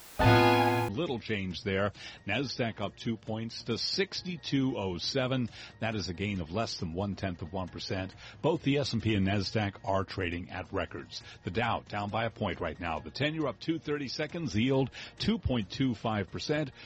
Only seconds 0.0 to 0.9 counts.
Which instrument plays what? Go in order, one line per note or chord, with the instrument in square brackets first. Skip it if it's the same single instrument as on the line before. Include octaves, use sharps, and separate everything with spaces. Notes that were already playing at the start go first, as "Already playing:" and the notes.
[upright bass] A2 C4 [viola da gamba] B3 F4 [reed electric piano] D#5 F#5 A5 [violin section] G#5